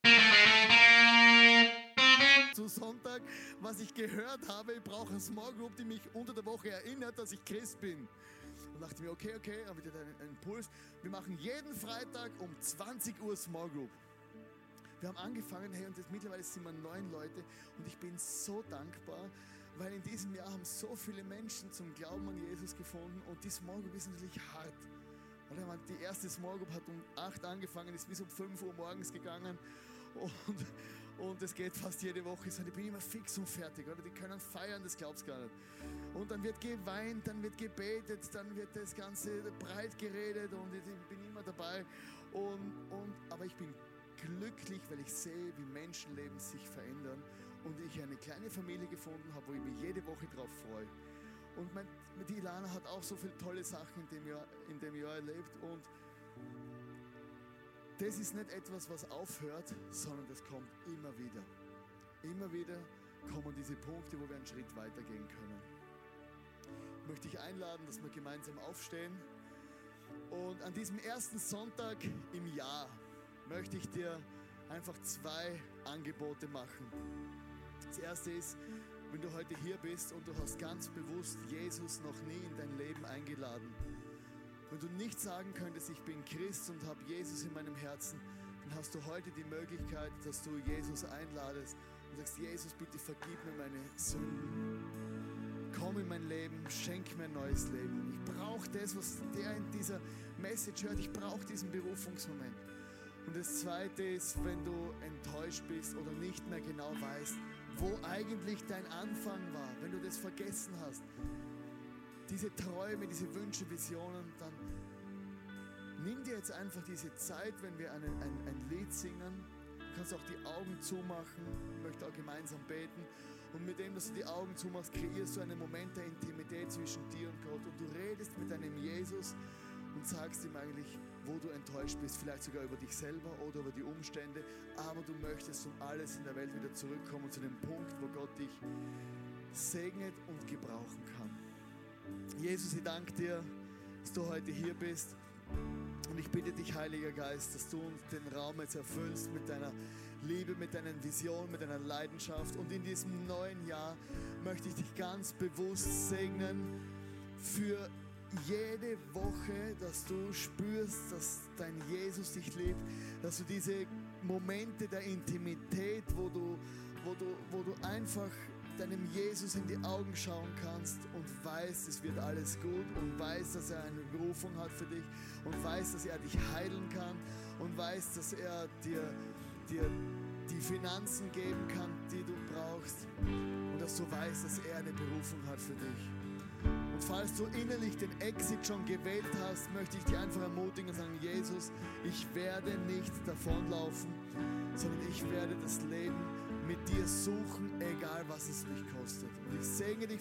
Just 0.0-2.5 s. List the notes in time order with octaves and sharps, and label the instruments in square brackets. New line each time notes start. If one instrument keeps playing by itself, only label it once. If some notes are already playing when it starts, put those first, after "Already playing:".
[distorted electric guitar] A#3
A3
G#3
A3
A#3
C4
C#4